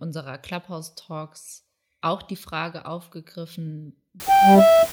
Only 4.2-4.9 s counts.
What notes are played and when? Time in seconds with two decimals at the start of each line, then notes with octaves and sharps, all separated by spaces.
4.29 G5
4.44 G3
4.57 E5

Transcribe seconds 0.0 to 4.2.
unserer Clubhouse-Talks auch die Frage aufgegriffen,